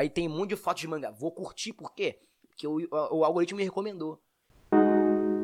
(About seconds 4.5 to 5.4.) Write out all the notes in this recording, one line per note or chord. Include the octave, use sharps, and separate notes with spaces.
G#3 D#4 F#4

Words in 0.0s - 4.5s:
Aí tem um monte de fotos de manga. Vou curtir por quê? Porque o, o, algoritmo me recomendou.